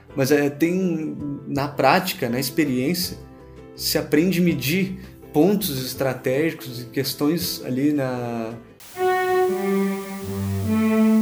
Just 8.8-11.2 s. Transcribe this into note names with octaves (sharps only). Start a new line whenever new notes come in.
F#4
G3
G2
A3